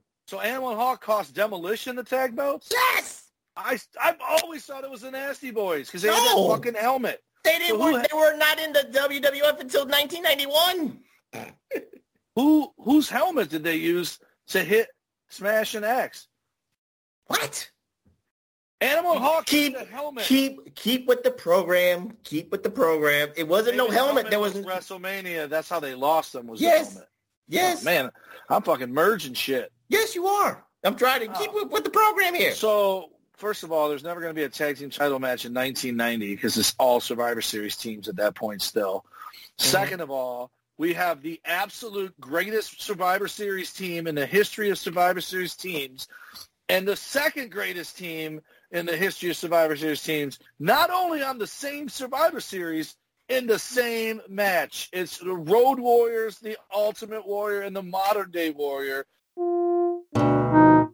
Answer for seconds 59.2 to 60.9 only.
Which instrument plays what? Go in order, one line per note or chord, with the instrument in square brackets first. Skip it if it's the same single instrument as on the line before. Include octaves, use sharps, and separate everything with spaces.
[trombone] F4
[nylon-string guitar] D2 B2 [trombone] D4
[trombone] F3 [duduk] D#4